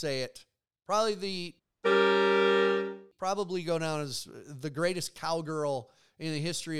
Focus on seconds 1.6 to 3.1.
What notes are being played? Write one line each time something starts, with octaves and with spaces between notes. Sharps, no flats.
G3 C#4 G4 A#4